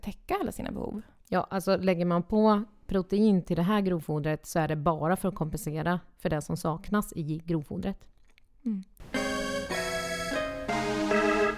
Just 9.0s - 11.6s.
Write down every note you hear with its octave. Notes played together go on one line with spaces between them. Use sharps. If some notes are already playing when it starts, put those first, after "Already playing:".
B1 G#3 C4 C#5 G6
F2 F#4 B4 E5 G#6 C#7
C#4 C5 D#5
C2 G#3 A3 D#4 F5
A3 G#4 E5